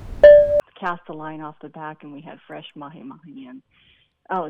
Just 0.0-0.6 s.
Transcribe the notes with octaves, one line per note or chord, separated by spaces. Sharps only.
D5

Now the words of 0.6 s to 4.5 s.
cast the line off the back, and we had fresh mahi mahi in. Oh,